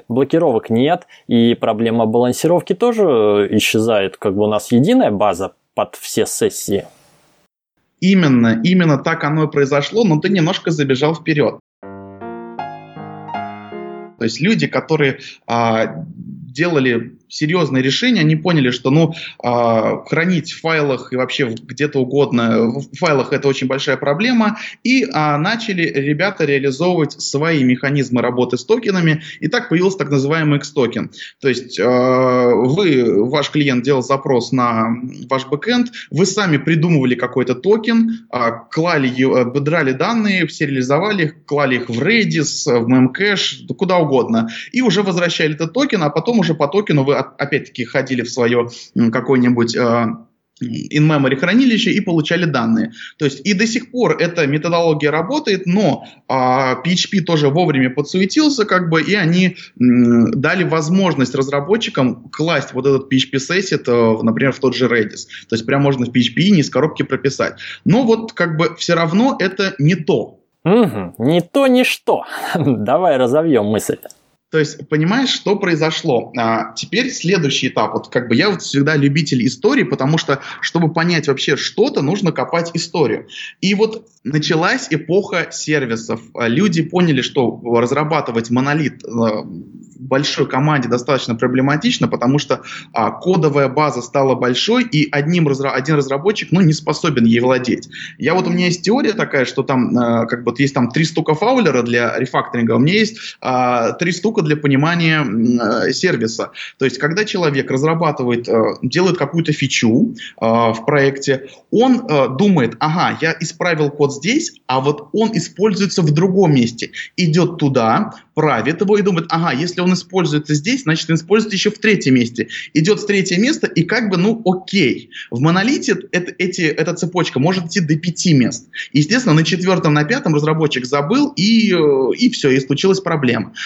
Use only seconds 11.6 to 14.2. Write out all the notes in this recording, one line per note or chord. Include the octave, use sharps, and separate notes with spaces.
G2
F3 A#3
G#1 F5 G#5
G#2 D#3
A#5
G#2 F5 G#5
F3 G#3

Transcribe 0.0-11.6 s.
Блокировок нет, и проблема балансировки тоже исчезает. Как бы у нас единая база под все сессии. Именно, именно так оно и произошло, но ты немножко забежал вперед.